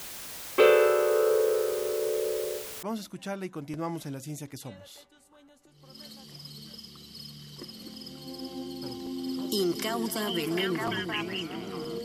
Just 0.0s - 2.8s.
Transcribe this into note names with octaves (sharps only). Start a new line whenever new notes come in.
F#4 G#4 A4 B4 C5 D5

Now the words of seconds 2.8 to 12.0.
Vamos a escucharla y continuamos en la ciencia que somos. Incauda veneno.